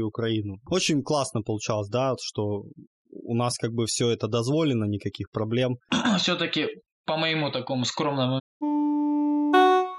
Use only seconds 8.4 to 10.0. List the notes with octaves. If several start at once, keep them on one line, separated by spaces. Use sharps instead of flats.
D4
F#4